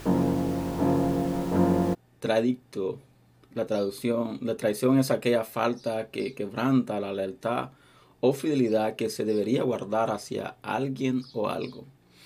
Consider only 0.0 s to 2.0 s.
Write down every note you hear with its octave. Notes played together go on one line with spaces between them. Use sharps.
F#1 F#2 C#3 F3
F#1 F#2 C#3 F3
F#1 F#2 C#3 F3